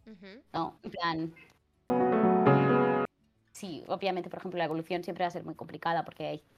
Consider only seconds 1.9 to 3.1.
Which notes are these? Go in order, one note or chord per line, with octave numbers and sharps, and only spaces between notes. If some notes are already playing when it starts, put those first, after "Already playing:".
Already playing: C#3 F#3 B3
F#4
A3
F#3
C#3 G#3
B3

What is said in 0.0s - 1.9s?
No, en plan,